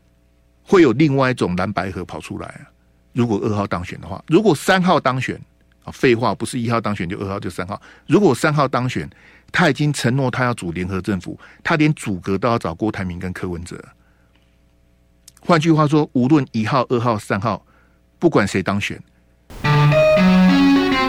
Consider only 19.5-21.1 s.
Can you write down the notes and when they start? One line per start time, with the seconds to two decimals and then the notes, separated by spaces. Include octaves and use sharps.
19.65 D3
19.92 D#5
20.17 F#3
20.48 C#4
20.76 F#4
20.92 C4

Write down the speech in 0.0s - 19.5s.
会有另外一种蓝白河跑出来啊。如果二号当选的话，如果三号当选啊，废话，不是一号当选就二号就三号。如果三号当选，他已经承诺他要组联合政府，他连组阁都要找郭台铭跟柯文哲。换句话说，无论一号、二号、三号，不管谁当选，